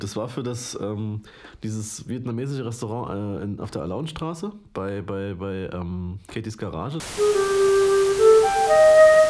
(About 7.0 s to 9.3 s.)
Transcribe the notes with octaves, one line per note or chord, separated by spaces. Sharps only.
G#4
G4
A4
G5
D#5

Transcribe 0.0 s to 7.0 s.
Das war für das ähm, dieses vietnamesische Restaurant äh, in, auf der Alaunstraße bei, bei, bei ähm, Katys Garage,